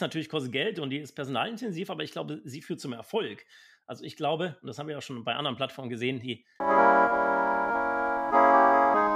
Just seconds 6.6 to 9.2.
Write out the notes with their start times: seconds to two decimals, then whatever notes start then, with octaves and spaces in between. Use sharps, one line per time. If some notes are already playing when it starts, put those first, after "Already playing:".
Already playing: G3 C#4 E4
6.69 G#4
6.77 A#3 A#4
7.08 G3 C#4 E4
7.69 A#3 C#4 E4
8.32 A#3 C#4 E4 G#4
8.53 G4
8.72 G#4
8.93 G#3 D#4 G#4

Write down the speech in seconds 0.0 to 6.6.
natürlich kostet Geld und die ist personalintensiv, aber ich glaube, sie führt zum Erfolg. Also ich glaube, und das haben wir auch schon bei anderen Plattformen gesehen, die